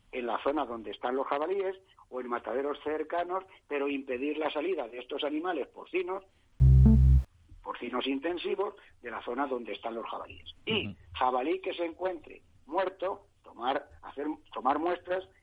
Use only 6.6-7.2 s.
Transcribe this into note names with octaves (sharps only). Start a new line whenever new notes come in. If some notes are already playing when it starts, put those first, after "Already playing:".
Already playing: C2 C3
A3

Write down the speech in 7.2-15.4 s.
porcinos intensivos, de la zona donde están los jabalíes. Y jabalí que se encuentre muerto, tomar, hacer, tomar muestras